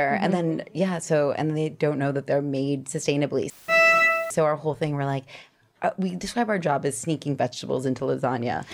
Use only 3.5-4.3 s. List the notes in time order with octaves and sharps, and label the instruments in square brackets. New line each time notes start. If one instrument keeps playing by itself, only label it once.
[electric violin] E5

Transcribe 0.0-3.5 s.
And mm-hmm. then yeah, so and they don't know that they're made sustainably.